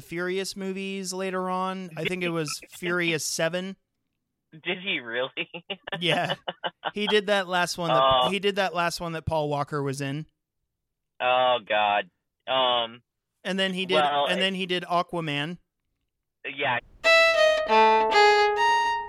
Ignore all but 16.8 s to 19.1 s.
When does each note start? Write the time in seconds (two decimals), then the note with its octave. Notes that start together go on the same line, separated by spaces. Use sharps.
17.04 E5
17.36 D#5
17.68 A3
18.11 G#4
18.57 A#5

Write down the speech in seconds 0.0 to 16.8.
the Furious movies later on. I think it was Furious Seven. Did he really? Yeah, he did that last one. That, Oh. he did that last one that Paul Walker was in, oh God. Um, and then he did, Well, and then he did Aquaman. yeah,